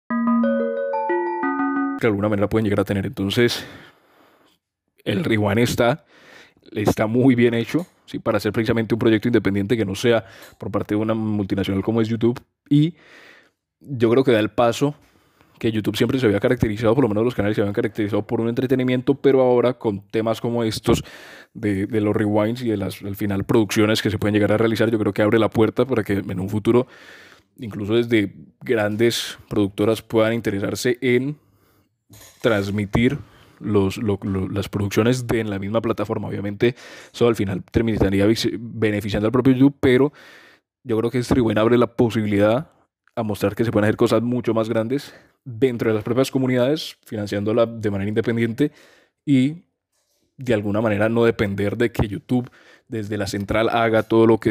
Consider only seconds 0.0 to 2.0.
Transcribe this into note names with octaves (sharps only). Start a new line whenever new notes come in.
A#3
A#3
C#5
A#4
C#5
A5
F4
A5
C#4
C#4
C#4